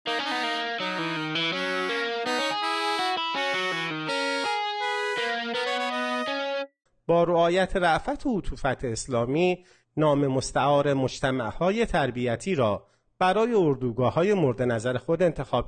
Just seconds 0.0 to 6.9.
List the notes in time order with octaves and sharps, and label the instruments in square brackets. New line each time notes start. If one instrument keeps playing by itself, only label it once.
[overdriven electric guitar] A#3 [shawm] D#4
[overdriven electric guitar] C#4
[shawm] D#4
[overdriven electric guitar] B3
A#3
[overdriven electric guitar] F#3 [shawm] D#4
[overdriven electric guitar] E3
D#3
E3
[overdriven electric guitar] F#3 [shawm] C#4
[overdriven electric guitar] A#3
[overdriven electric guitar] B3 [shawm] D#4
[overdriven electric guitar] C#4
G#4
[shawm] E4
[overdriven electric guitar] F#4
E4
[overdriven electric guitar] C#4 [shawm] F#4
[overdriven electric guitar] F#3
E3
D#3
[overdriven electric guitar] C#4 [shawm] A#4
[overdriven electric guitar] G#4
[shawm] B4
[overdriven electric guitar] A#3
[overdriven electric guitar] B3 [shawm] A#4
[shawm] C#5
C#5
D#5
[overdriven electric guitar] C#4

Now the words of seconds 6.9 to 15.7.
با رعایت رأفت و عطوفت اسلامی نام مستعار مجتمع های تربیتی را برای اردوگاه های مورد نظر خود انتخاب